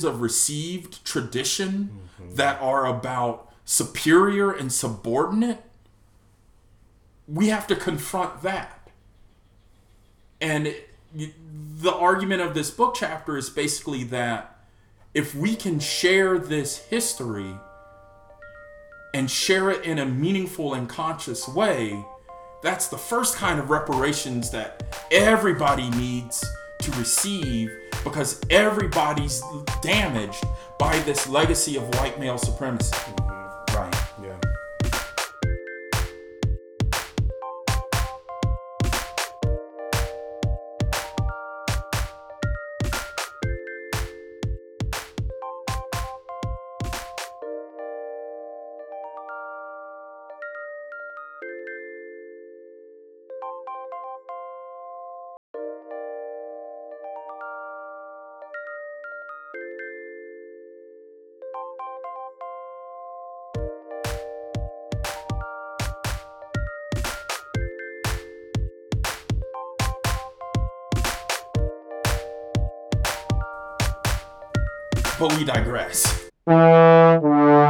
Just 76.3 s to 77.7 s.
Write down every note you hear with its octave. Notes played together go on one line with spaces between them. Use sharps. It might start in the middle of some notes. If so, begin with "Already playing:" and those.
E3
D3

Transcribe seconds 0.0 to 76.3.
of received tradition mm-hmm. that are about superior and subordinate, we have to confront that. And it, the argument of this book chapter is basically that if we can share this history and share it in a meaningful and conscious way, that's the first kind of reparations that everybody needs to receive because everybody's damaged by this legacy of white male supremacy. Digress.